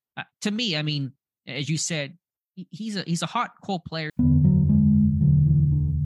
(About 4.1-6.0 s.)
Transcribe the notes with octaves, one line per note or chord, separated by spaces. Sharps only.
F#1 E2 D3 B3
F#3
G#3
E1 D2 D3 F#3
E3
D3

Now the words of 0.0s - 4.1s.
Uh, to me, I mean, as you said, he's a he's a hot cold player.